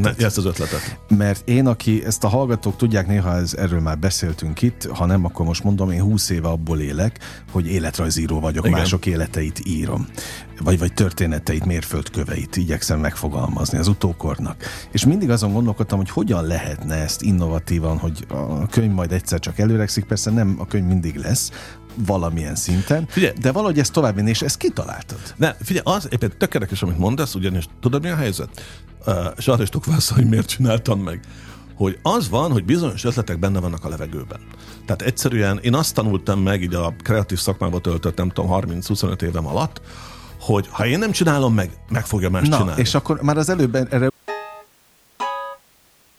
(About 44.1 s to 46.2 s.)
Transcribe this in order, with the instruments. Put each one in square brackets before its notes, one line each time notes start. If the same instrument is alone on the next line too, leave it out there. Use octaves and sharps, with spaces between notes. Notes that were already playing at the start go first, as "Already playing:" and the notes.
[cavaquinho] G#4 D#5 A5
C#5 G#5 B5 D#6